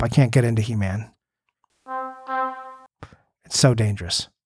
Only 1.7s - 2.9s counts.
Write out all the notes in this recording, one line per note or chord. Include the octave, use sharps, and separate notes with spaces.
C4
C4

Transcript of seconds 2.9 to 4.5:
It's so dangerous.